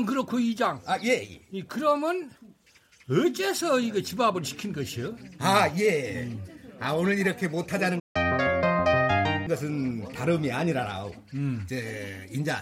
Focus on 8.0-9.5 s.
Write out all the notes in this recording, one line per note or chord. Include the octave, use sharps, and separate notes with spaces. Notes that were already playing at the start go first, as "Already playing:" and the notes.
F2 D#5 G5
C3
C#5 F5
F2
F3 C5 D#5
F2
D#5 G5
C3
G2 F5 G#5
D#3 G5 A#5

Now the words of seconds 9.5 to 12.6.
것은 다름이 아니라라. 이제, 인자